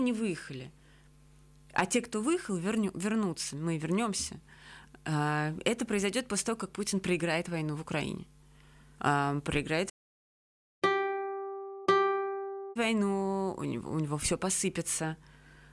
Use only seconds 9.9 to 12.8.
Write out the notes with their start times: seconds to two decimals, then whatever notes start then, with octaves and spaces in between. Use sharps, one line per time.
10.84 G4
11.88 G4